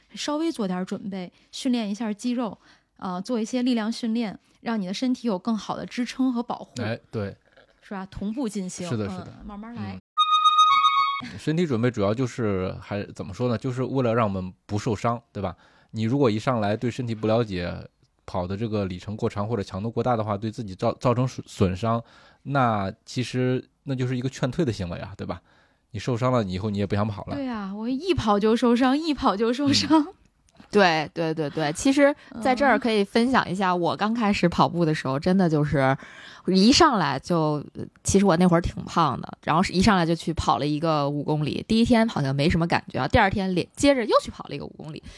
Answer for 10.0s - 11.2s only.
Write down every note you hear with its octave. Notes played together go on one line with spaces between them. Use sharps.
D#6
D#6
D#6
D#6
C#6
D#6
C#6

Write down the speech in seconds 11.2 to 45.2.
嗯，身体准备主要就是还怎么说呢？就是为了让我们不受伤，对吧？你如果一上来对身体不了解，跑的这个里程过长或者强度过大的话，对自己造造成损损伤，那其实那就是一个劝退的行为啊，对吧？你受伤了，你以后你也不想跑了。对呀、我一跑就受伤，一跑就受嗯伤。对对对对，其实在这儿嗯可以分享一下，我刚开始跑步的时候，真的就是一上来就，其实我那会儿挺胖的，然后是一上来就去跑了一个五公里。第一天好像没什么感觉啊，第二天连接着又去跑了一个五公里，